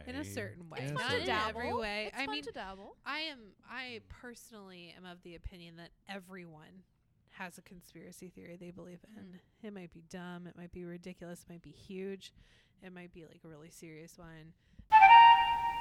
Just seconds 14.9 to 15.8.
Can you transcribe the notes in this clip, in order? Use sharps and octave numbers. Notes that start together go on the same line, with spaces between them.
A5
G5
A#5